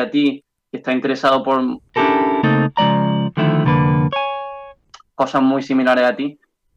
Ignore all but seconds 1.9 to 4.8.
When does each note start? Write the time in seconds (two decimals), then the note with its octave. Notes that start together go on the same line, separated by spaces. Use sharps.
1.96 C#4 D4 E4 G4 A4 A#4
2.43 C#3 A3 A#3 C4 D#4 A4
2.77 C#3 F3 G#3 D5 A#5
3.37 D3 D#3 F3 A3 E4
3.64 C2 F2 D3 A#3 B4
4.13 C#5 G#5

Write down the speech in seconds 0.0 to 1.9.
a ti, que está interesado por